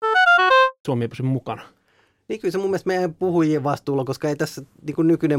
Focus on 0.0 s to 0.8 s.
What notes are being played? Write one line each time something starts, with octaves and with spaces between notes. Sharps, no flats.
A4
F#5
F5
F#4
C5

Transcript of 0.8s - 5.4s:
Suomi ei pysy mukana. Niin kyllä se mun mielestä meidän puhujien vastuulla, koska ei tässä niin kuin nykyinen